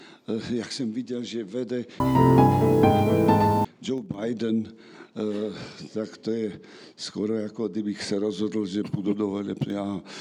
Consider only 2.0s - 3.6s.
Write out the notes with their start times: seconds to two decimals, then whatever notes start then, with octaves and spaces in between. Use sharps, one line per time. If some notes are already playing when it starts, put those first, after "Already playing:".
Already playing: C2 B5
2.15 C3 F3 A3 A#5
2.38 G2 G#5
2.61 E3 A3
2.83 G#2 G5
3.06 E3 A3
3.28 G#2 A5
3.40 A5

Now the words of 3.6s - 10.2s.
Joe Biden, tak to je skoro jako kdybych se rozhodl, že půjdu do voleb, já